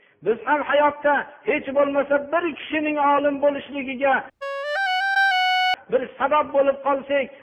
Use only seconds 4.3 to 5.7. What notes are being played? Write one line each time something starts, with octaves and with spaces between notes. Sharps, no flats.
C#5
D5
G5
F#5
G5
G5
F#5